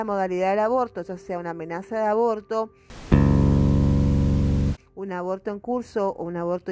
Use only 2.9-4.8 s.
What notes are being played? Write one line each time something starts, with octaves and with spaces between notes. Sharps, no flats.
F#1 C#2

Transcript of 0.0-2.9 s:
modalidad del aborto, ya sea una amenaza de aborto,